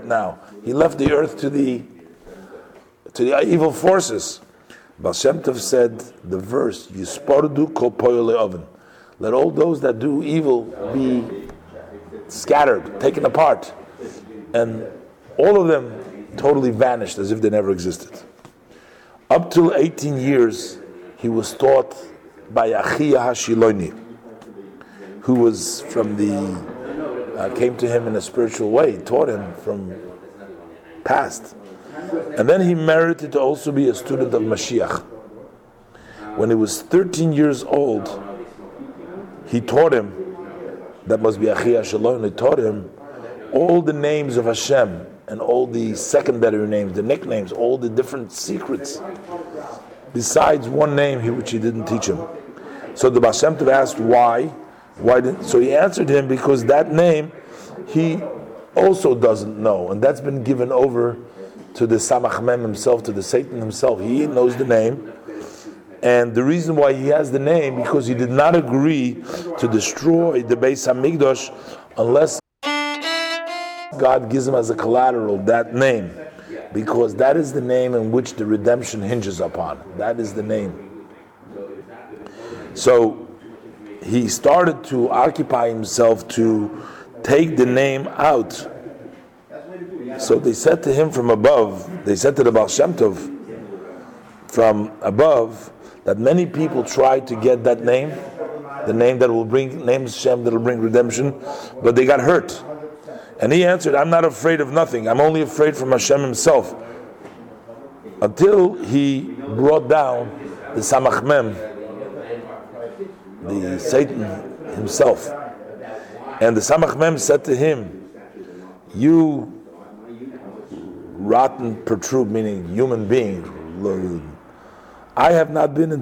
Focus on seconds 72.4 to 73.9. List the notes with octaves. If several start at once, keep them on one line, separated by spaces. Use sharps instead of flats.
D4
E4
F4